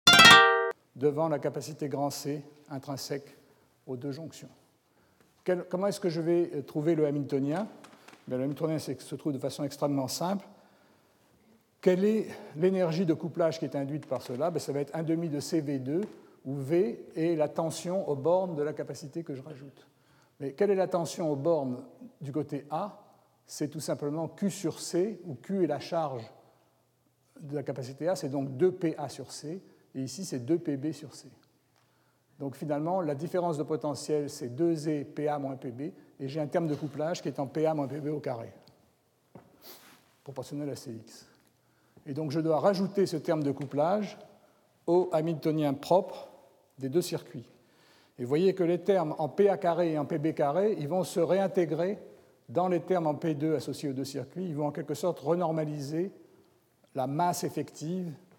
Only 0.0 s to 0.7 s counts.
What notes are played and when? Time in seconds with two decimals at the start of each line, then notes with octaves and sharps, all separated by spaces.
0.07 F5
0.13 G5
0.19 E5
0.25 A#4
0.30 G4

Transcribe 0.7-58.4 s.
devant la capacité grand C intrinsèque aux deux jonctions. comment est-ce que je vais trouver le Hamiltonien? Le Hamiltonien se trouve de façon extrêmement simple. Quelle est l'énergie de couplage qui est induite par cela? Ben, Ça va être 1 demi de CV2, où V est la tension aux bornes de la capacité que je rajoute. Mais quelle est la tension aux bornes du côté A? C'est tout simplement Q sur C, où Q est la charge de la capacité A, c'est donc 2PA sur C, et ici c'est 2PB sur C. Donc finalement, la différence de potentiel, c'est 2E PA moins PB, et j'ai un terme de couplage qui est en PA moins PB au carré, proportionnel à CX. Et donc je dois rajouter ce terme de couplage au Hamiltonien propre des deux circuits. Et vous voyez que les termes en PA carré et en PB carré, ils vont se réintégrer dans les termes en P2 associés aux deux circuits. Ils vont en quelque sorte renormaliser la masse effective